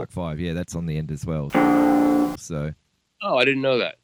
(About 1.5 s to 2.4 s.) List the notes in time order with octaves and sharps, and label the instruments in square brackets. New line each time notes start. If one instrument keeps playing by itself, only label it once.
[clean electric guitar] F2 D3